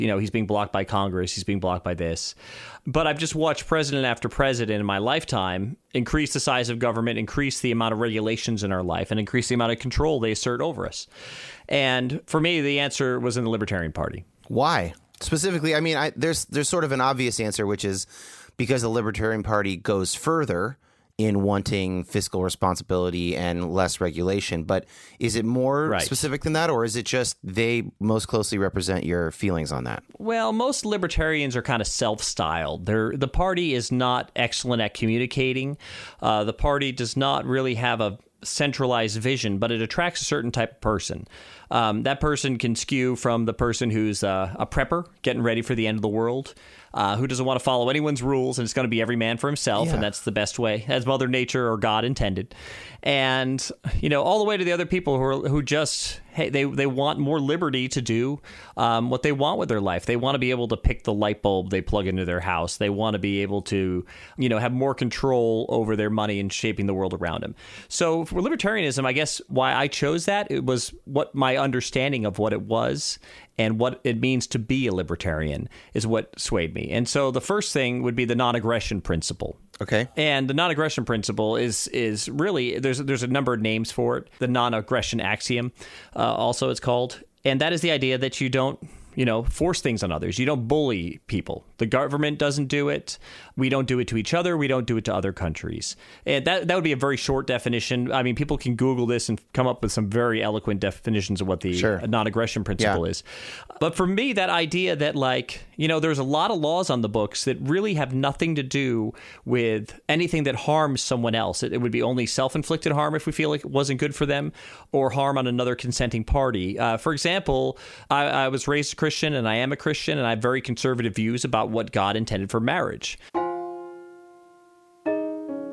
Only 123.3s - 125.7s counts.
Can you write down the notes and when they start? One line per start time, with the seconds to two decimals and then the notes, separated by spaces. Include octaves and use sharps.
123.34 F4 C5 F5 G#5 C6
125.06 D#4 G#4 D#5 A#5
125.48 C#4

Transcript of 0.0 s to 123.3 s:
You know, he's being blocked by Congress. He's being blocked by this. But I've just watched president after president in my lifetime increase the size of government, increase the amount of regulations in our life, and increase the amount of control they assert over us. And for me, the answer was in the Libertarian Party. Why? Specifically, I mean, I, there's there's sort of an obvious answer, which is because the Libertarian Party goes further in wanting fiscal responsibility and less regulation. But is it more Right. specific than that, or is it just they most closely represent your feelings on that? Well, most libertarians are kind of self-styled. They're, the party is not excellent at communicating. Uh, the party does not really have a centralized vision, but it attracts a certain type of person. Um, that person can skew from the person who's uh, a prepper, getting ready for the end of the world, uh, who doesn't want to follow anyone's rules, and it's going to be every man for himself, Yeah. and that's the best way, as Mother Nature or God intended. And you know, all the way to the other people who are who just hey, they they want more liberty to do um, what they want with their life. They want to be able to pick the light bulb they plug into their house. They want to be able to you know have more control over their money and shaping the world around them. So for libertarianism, I guess why I chose that it was what my understanding of what it was and what it means to be a libertarian is what swayed me. And so the first thing would be the non-aggression principle. Okay. And the non-aggression principle is is really there's there's a number of names for it. The non-aggression axiom, uh, also it's called, and that is the idea that you don't you know, force things on others. You don't bully people. The government doesn't do it. We don't do it to each other. We don't do it to other countries. And that that would be a very short definition. I mean, people can Google this and come up with some very eloquent definitions of what the Sure. non-aggression principle Yeah. is. But for me, that idea that like you know, there's a lot of laws on the books that really have nothing to do with anything that harms someone else. It, it would be only self-inflicted harm if we feel like it wasn't good for them, or harm on another consenting party. Uh, for example, I, I was raised a Christian, and I am a Christian, and I have very conservative views about what God intended for marriage.